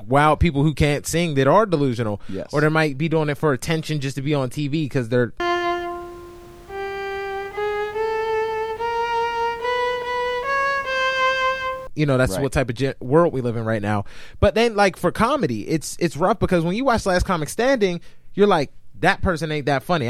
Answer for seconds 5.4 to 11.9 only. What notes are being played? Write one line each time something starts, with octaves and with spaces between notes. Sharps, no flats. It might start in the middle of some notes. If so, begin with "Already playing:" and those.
Already playing: F4
G4
G#4
A4
A#4
B4
B4
C#5
C5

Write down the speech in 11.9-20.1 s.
you know, that's Right. what type of gen- world we live in right now. But then, like for comedy, it's it's rough because when you watch Last Comic Standing, you're like, that person ain't that funny.